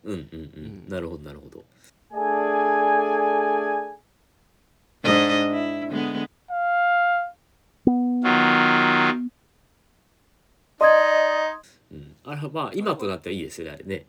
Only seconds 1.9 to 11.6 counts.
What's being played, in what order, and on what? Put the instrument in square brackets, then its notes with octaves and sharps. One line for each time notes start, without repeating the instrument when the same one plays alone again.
[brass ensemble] A3 D4 G#4 A4 D5 G#5
[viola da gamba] G#2 D4 D#5
E4
D3 G#3 B3
[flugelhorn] F5
[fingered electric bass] B3
[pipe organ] D#3 F#3 F4
[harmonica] D#4 [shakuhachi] D5 [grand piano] D#5 [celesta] C6 D#6 G#6